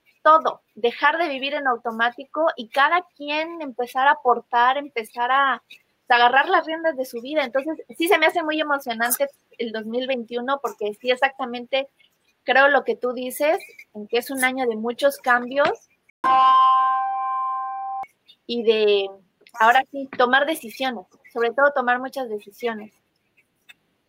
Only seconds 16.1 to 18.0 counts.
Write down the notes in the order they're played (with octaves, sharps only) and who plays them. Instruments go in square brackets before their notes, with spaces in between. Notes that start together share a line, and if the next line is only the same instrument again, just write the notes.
[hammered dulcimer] G5 C6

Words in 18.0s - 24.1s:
y de, ahora sí, tomar decisiones, sobre todo tomar muchas decisiones.